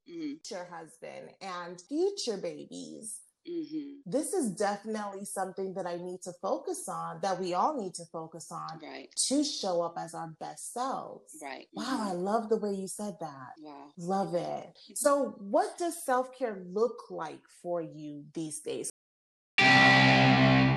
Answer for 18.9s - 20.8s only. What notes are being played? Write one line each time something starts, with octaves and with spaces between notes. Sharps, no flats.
C2 G4